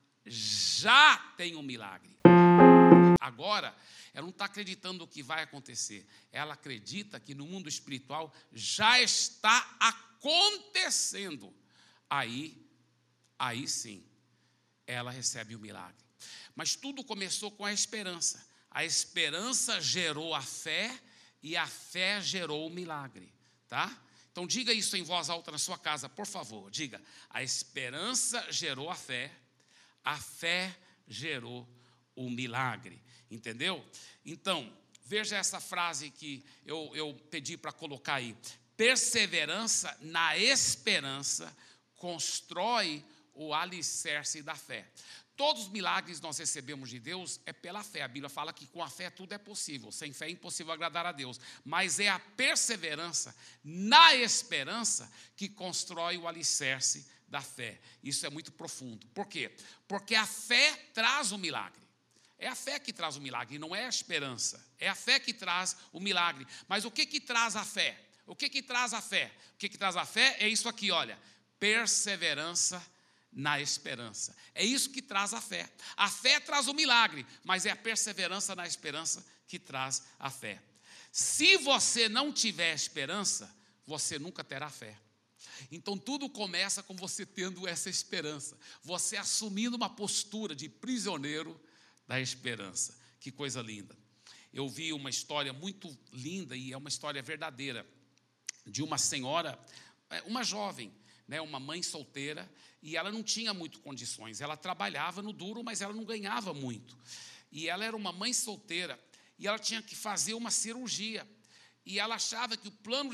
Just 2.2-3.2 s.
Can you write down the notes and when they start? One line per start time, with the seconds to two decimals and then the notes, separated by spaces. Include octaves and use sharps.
2.25 F3
2.58 C4 G#4
2.92 F3